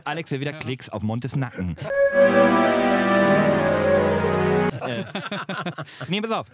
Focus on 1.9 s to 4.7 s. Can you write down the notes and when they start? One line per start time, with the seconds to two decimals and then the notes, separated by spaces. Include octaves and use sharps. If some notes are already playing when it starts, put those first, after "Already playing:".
Already playing: C#5
2.09 A#2 G3 B3 E4 G4
2.63 D#5
2.90 D5
3.17 F#2 D#3 G#3
3.36 D#5
3.48 D5
3.60 C#5
3.71 C5
3.84 C#5
3.98 B4
4.11 A#4
4.24 D#3 F#3 B3 G#4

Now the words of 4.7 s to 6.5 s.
äh, nee, pass auf.